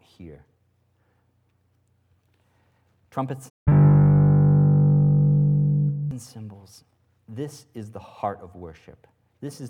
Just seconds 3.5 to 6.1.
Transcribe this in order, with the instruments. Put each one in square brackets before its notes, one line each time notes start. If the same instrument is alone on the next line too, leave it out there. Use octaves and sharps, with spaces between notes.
[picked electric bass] D3 G3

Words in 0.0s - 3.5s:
here trumpets